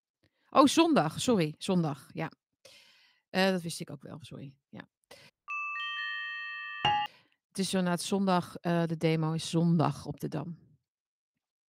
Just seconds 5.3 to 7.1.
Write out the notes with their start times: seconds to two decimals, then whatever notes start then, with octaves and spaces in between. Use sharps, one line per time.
5.48 D6 E7
5.76 A#6 G7
5.97 A6 A#6
6.85 G#5 B6 F7